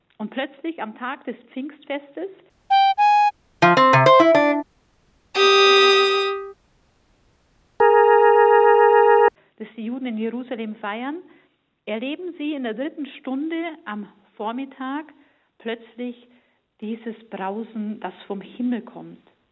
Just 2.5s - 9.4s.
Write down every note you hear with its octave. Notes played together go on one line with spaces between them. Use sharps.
G5
G#5
F3
C4
C3
C5
E4
D4
G4 D#6
G#4 A#4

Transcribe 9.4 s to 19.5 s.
das die Juden in Jerusalem feiern, erleben sie in der dritten Stunde am Vormittag plötzlich dieses Brausen, das vom Himmel kommt.